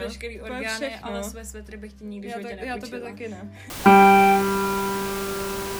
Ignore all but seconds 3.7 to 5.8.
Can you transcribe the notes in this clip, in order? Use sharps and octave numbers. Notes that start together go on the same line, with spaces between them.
G3 G5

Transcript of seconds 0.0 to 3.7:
veškerý orgány, všechno. ale své svetry bych ti nikdy já, tak, já to by taky ne.